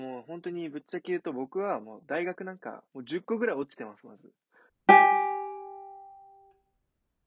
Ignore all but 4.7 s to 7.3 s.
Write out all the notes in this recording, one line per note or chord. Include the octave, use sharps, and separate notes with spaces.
G4 G#5